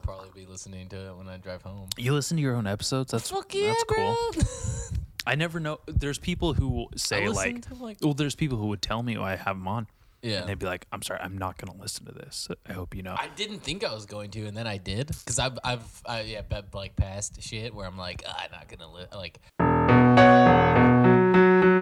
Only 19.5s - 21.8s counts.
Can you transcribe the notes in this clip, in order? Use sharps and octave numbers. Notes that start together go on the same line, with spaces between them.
E1
B2
B2 C#5 F#5
E1
B2
F#3
F#3
F#3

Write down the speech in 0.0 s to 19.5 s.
probably be listening to it when I drive home. You listen to your own episodes? That's Fuck yeah, that's cool. I never know. There's people who will say like, like- well, there's people who would tell me oh, I have them on, yeah. and they'd be like, I'm sorry, I'm not gonna listen to this. I hope you know. I didn't think I was going to, and then I did because I've I've I, yeah bet like past shit where I'm like "Ah, I'm not gonna li-, like